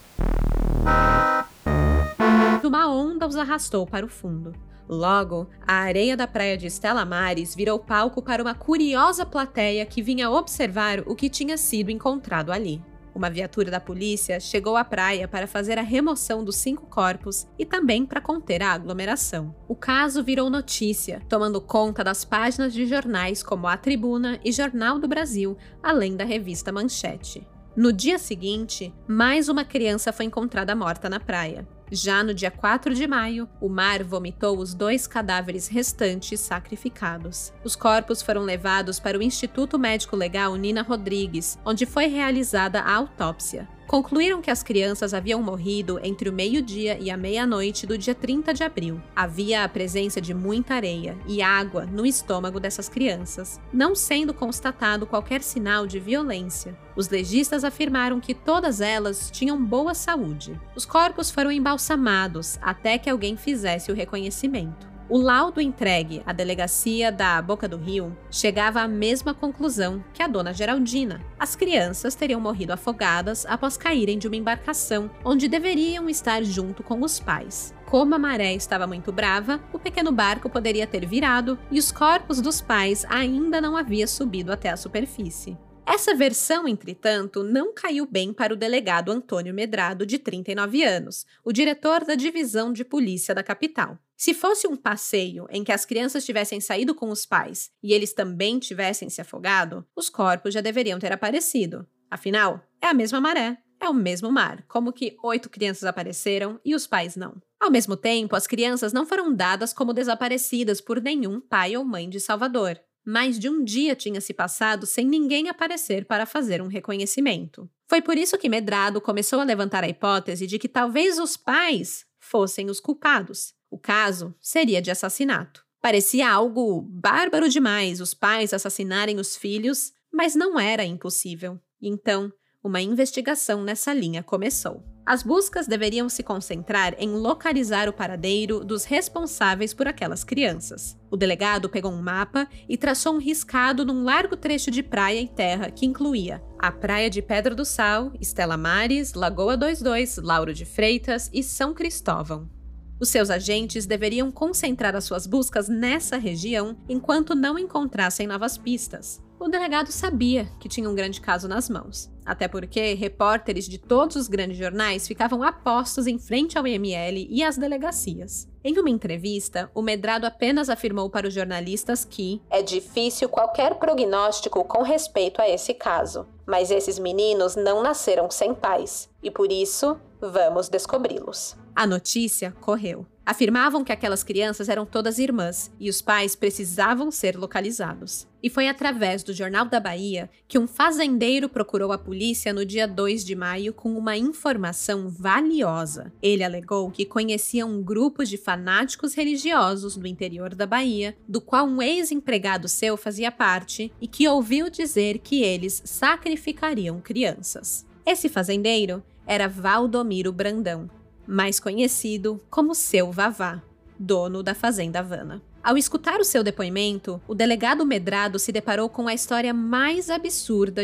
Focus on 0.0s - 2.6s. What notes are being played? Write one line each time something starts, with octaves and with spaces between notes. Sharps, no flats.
D#1
C4 D#4 B4
D2 D#5
A3 F4 F#4 B4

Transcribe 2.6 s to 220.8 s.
uma onda os arrastou para o fundo. Logo, a areia da praia de Estela Mares virou palco para uma curiosa plateia que vinha observar o que tinha sido encontrado ali. Uma viatura da polícia chegou à praia para fazer a remoção dos cinco corpos e também para conter a aglomeração. O caso virou notícia, tomando conta das páginas de jornais como A Tribuna e Jornal do Brasil, além da revista Manchete. No dia seguinte, mais uma criança foi encontrada morta na praia. Já no dia 4 de maio, o mar vomitou os dois cadáveres restantes sacrificados. Os corpos foram levados para o Instituto Médico Legal Nina Rodrigues, onde foi realizada a autópsia concluíram que as crianças haviam morrido entre o meio-dia e a meia-noite do dia 30 de abril. Havia a presença de muita areia e água no estômago dessas crianças, não sendo constatado qualquer sinal de violência. Os legistas afirmaram que todas elas tinham boa saúde. Os corpos foram embalsamados até que alguém fizesse o reconhecimento. O laudo entregue à delegacia da Boca do Rio chegava à mesma conclusão que a dona Geraldina. As crianças teriam morrido afogadas após caírem de uma embarcação onde deveriam estar junto com os pais. Como a maré estava muito brava, o pequeno barco poderia ter virado e os corpos dos pais ainda não haviam subido até a superfície. Essa versão, entretanto, não caiu bem para o delegado Antônio Medrado, de 39 anos, o diretor da divisão de polícia da capital. Se fosse um passeio em que as crianças tivessem saído com os pais e eles também tivessem se afogado, os corpos já deveriam ter aparecido. Afinal, é a mesma maré, é o mesmo mar, como que oito crianças apareceram e os pais não. Ao mesmo tempo, as crianças não foram dadas como desaparecidas por nenhum pai ou mãe de Salvador. Mais de um dia tinha se passado sem ninguém aparecer para fazer um reconhecimento. Foi por isso que Medrado começou a levantar a hipótese de que talvez os pais fossem os culpados. O caso seria de assassinato. Parecia algo bárbaro demais os pais assassinarem os filhos, mas não era impossível. Então, uma investigação nessa linha começou. As buscas deveriam se concentrar em localizar o paradeiro dos responsáveis por aquelas crianças. O delegado pegou um mapa e traçou um riscado num largo trecho de praia e terra que incluía a Praia de Pedra do Sal, Estela Mares, Lagoa 22, Lauro de Freitas e São Cristóvão. Os seus agentes deveriam concentrar as suas buscas nessa região enquanto não encontrassem novas pistas o delegado sabia que tinha um grande caso nas mãos. Até porque repórteres de todos os grandes jornais ficavam apostos em frente ao IML e às delegacias. Em uma entrevista, o Medrado apenas afirmou para os jornalistas que é difícil qualquer prognóstico com respeito a esse caso, mas esses meninos não nasceram sem pais e por isso vamos descobri-los. A notícia correu. Afirmavam que aquelas crianças eram todas irmãs e os pais precisavam ser localizados. E foi através do Jornal da Bahia que um fazendeiro procurou a polícia no dia 2 de maio com uma informação valiosa. Ele alegou que conhecia um grupo de fanáticos religiosos no interior da Bahia, do qual um ex-empregado seu fazia parte, e que ouviu dizer que eles sacrificariam crianças. Esse fazendeiro era Valdomiro Brandão, mais conhecido como seu Vavá, dono da Fazenda Havana. Ao escutar o seu depoimento, o delegado Medrado se deparou com a história mais absurda